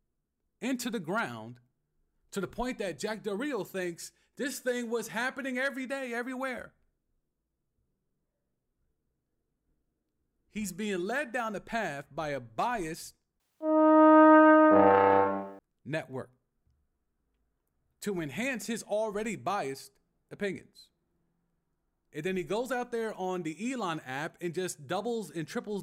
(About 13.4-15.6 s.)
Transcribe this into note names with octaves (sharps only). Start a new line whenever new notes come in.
D#4
G2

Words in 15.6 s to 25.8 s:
network to enhance his already biased opinions. And then he goes out there on the Elon app and just doubles and triples